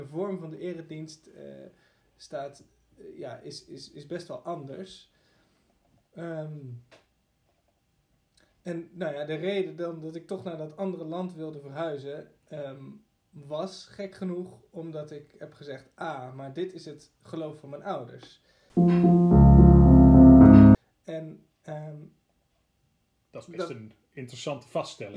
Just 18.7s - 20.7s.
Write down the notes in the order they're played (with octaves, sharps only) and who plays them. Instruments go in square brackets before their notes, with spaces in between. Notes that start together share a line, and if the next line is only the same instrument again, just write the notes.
[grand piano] F3
F3
C#2
F3
C3
C3
G#2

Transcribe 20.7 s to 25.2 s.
En ehm, dat is best dat- een interessante vaststelling.